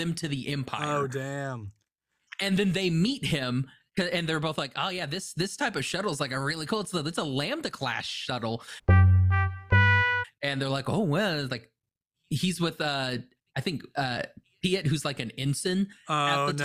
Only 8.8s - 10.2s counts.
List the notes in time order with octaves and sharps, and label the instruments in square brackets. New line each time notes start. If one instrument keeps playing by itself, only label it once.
[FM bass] F#2 [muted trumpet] G4
[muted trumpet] G4
[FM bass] G2 [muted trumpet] B4